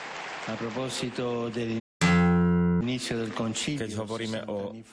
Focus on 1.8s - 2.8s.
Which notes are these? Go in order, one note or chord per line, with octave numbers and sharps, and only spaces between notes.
F2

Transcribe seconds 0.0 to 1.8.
Keď